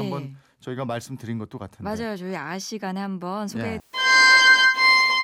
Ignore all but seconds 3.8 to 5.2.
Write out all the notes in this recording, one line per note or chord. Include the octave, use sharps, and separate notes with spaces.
C6 G6
C6